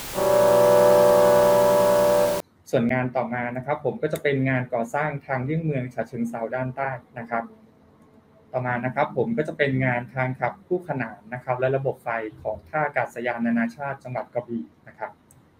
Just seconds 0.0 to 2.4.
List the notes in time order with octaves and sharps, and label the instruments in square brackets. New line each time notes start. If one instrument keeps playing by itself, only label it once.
[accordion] B2 E3 F#3 G3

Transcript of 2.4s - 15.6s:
ส่วนงานต่อมานะครับ ผมก็จะเป็นงานก่อสร้างทางเลี่ยงเมืองฉะเชิงเซาด้านใต้นะครับต่อมานะครับ ผมก็จะเป็นงานทางขับคู่ขนานนะครับ และระบบไฟของท่าอากาศยานนานาชาติจังหวัดกระบี่นะครับ